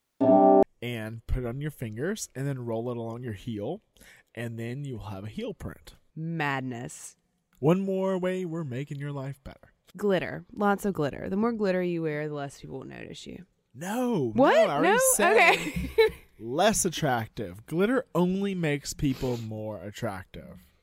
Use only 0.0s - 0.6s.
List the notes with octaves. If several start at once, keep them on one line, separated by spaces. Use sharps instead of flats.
C3 G3 D4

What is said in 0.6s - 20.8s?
and put it on your fingers and then roll it along your heel, and then you'll have a heel print. Madness. One more way we're making your life better. Glitter. Lots of glitter. The more glitter you wear, the less people will notice you. No. What? No, No? Okay. less attractive. Glitter only makes people more attractive.